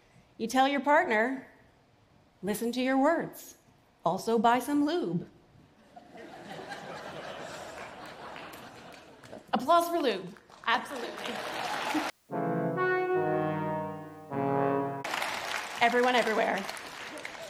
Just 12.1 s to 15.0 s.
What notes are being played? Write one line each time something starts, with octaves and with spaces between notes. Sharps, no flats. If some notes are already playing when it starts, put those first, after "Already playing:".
C#3 E3 F3 A3
F#4
G2 D#3
A#1 C#3